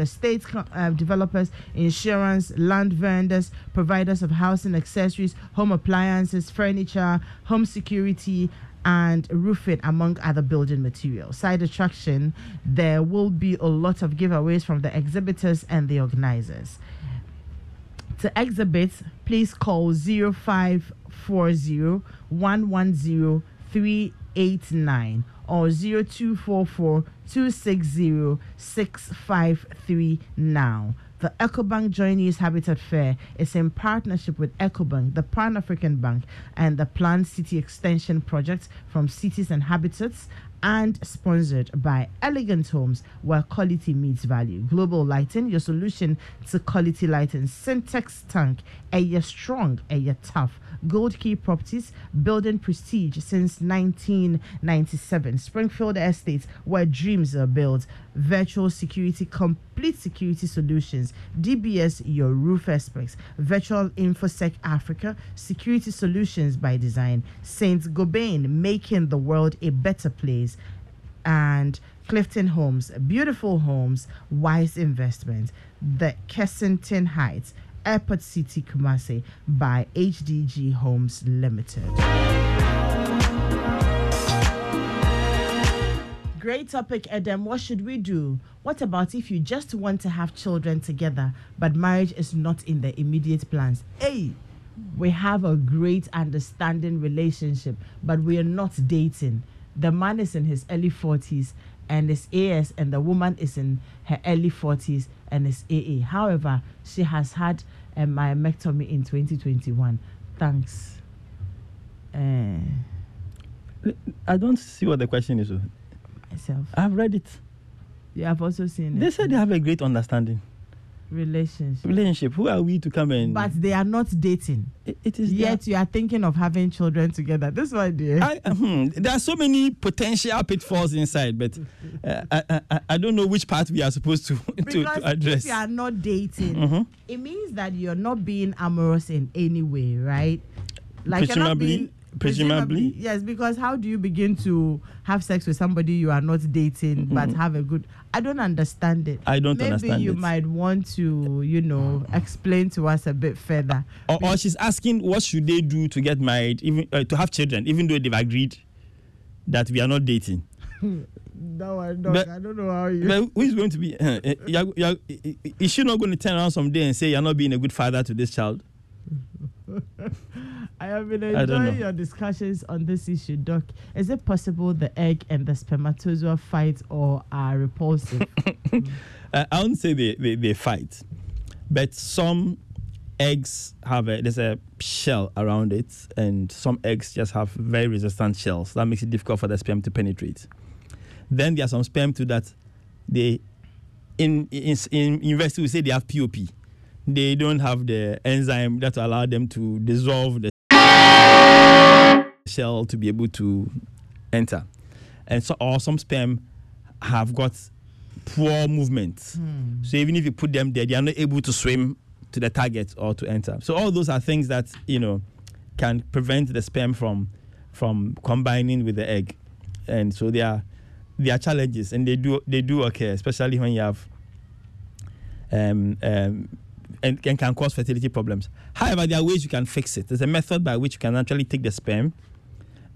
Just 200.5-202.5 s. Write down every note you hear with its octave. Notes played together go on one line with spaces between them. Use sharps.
C#4 G4